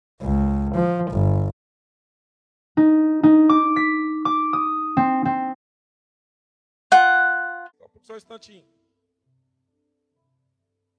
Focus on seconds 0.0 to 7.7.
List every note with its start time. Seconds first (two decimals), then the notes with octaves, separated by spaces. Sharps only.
0.22 C#2
0.74 F3
1.11 G1
2.77 D#4
3.23 D#4
3.49 D6
3.76 B6
4.25 D6
4.53 D#6
4.97 C4
5.25 C4
6.92 F4 F#5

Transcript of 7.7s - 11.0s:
Só um instantinho.